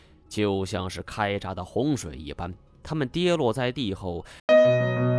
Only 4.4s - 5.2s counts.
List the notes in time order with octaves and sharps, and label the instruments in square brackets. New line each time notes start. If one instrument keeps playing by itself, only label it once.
[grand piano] B3 [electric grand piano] D#5
[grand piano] B2
F#3
B2